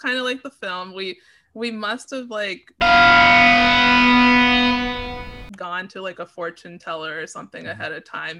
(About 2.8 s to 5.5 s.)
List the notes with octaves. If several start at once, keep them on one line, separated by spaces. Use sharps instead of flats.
B3 F5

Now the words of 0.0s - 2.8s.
kind of like the film we we must have like